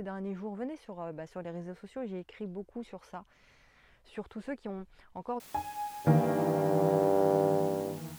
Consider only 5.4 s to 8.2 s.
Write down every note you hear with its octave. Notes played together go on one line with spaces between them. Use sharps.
G#5
G2 D#3 E3 A#3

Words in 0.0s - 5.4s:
derniers jours, venez sur, euh, bah, sur les réseaux sociaux, j'ai écrit beaucoup sur ça, sur tous ceux qui ont encore